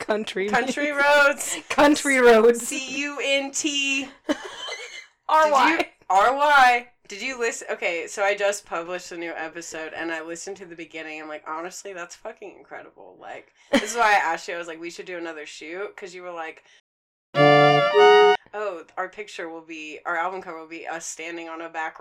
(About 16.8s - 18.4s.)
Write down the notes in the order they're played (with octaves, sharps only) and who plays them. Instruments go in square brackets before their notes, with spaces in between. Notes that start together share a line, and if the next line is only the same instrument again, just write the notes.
[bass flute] D3 [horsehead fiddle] D5 F5
[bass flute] G#4 [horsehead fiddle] F#5 A#5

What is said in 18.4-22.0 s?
oh, our picture will be, our album cover will be us standing on a back